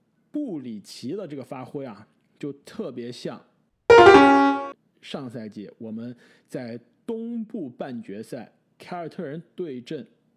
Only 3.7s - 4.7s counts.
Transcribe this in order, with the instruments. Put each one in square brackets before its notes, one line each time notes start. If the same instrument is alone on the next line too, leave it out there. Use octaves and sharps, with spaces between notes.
[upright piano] A#4
F4
G4
C#4